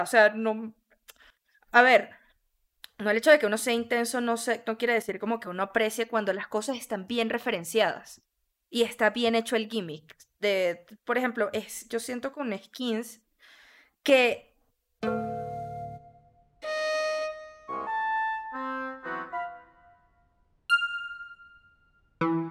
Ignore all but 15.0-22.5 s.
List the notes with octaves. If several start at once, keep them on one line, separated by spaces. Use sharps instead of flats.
D1 C3 A3 A4 B4 F5
D#5
C2 G#3 A#3 C#6
A5
C4
E3 F#3 B3 C4 F#4
F5 B5
F6
E3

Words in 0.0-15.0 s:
O sea, no. A ver, no el hecho de que uno sea intenso no, no quiere decir como que uno aprecie cuando las cosas están bien referenciadas y está bien hecho el gimmick. De, por ejemplo, es, yo siento con Skins que